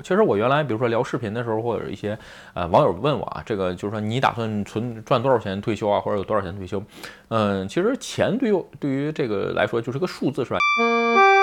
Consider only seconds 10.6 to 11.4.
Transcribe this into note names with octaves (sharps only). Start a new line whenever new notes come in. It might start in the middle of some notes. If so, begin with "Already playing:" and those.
Already playing: D6
A#3
G4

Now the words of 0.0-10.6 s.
其实我原来，比如说聊视频的时候，或者一些呃网友问我啊，这个就是说，你打算存赚多少钱退休啊，或者有多少钱退休？嗯，其实钱对于对于这个来说就是个数字，是吧？